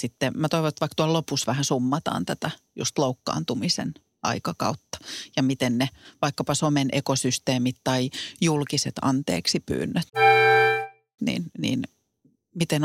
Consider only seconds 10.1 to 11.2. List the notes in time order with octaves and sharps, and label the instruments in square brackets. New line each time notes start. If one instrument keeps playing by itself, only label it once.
[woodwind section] B2 A4 G5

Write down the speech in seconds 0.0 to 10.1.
sitten, mä toivon, että vaikka tuolla lopussa vähän summataan tätä just loukkaantumisen aikakautta ja miten ne vaikkapa somen ekosysteemit tai julkiset anteeksi pyynnöt,